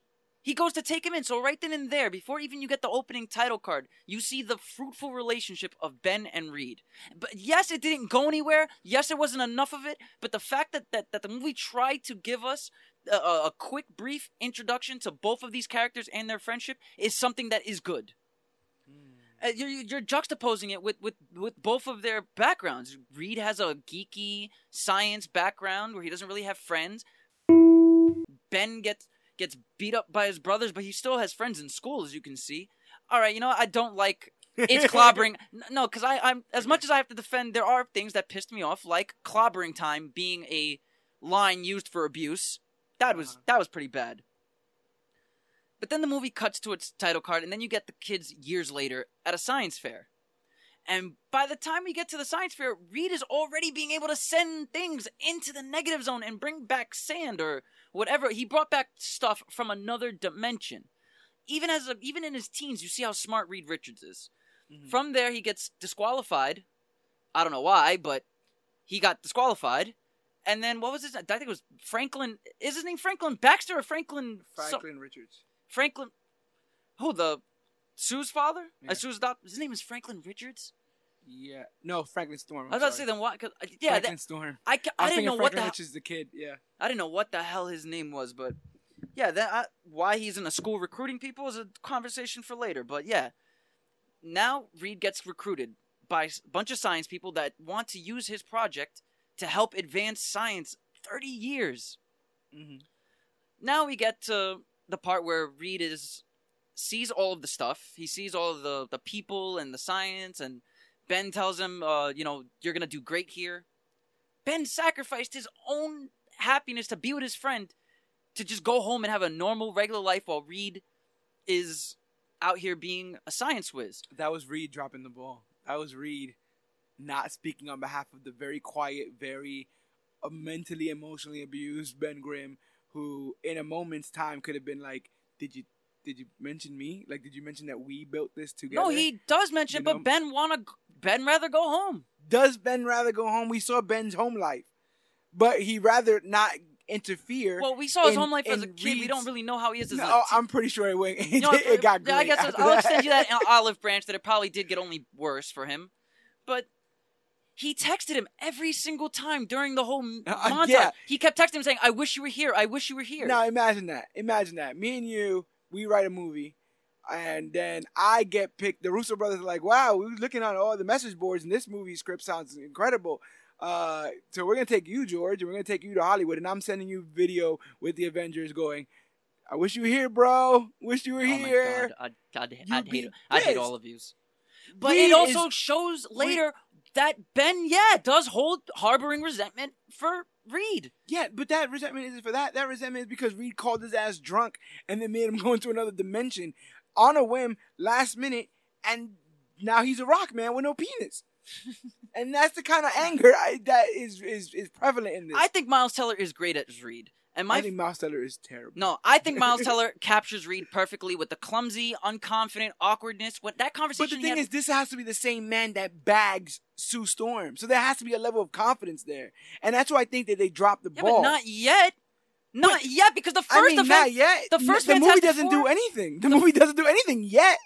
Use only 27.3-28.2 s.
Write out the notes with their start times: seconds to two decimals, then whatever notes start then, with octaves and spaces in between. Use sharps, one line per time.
27.49 E4